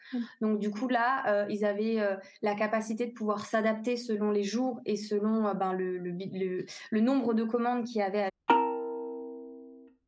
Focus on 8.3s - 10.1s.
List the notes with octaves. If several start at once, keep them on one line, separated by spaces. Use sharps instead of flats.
C4 E4 A#4 A5 A#5